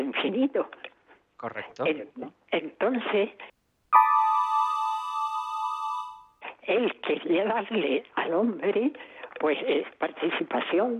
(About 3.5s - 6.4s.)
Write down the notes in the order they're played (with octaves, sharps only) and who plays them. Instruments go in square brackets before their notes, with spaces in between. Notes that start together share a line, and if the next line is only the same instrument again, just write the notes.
[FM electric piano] A5 B5 D6 D#6